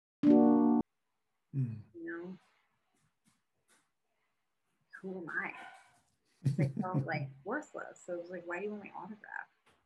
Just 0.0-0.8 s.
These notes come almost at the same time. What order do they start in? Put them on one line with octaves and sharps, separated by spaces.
D4 A#3 F#4